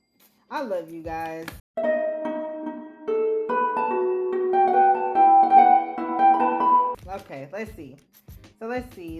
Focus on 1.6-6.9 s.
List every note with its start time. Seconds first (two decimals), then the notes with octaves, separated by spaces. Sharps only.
1.77 E5
1.83 D#4 D#5
2.25 D#4
2.66 D#4
3.08 A4
3.49 B4 B5
3.77 A5
3.91 F#4
4.33 F#4
4.53 G5
4.67 F#5
4.73 B4 G5
4.95 A5
5.15 E4 G5
5.43 F#5
5.50 G5
5.56 B4 F#5
5.98 E4 F#5
6.19 G5
6.34 B5
6.40 B4 A5
6.60 B5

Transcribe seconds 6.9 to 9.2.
Okay, let's see. So let's see.